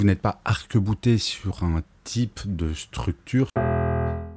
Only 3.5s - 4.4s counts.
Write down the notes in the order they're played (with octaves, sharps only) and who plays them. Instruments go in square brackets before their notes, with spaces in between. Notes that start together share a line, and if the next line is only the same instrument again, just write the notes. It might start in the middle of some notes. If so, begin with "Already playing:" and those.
[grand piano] E1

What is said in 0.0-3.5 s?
n'êtes pas arc-bouté sur un type de structure.